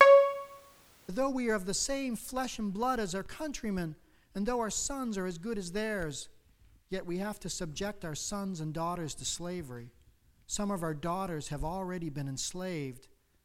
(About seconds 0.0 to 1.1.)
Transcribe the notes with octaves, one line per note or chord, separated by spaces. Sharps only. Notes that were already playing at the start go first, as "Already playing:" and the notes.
C#5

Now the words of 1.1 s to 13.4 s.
though we are of the same flesh and blood as our countrymen, and though our sons are as good as theirs, yet we have to subject our sons and daughters to slavery. Some of our daughters have already been enslaved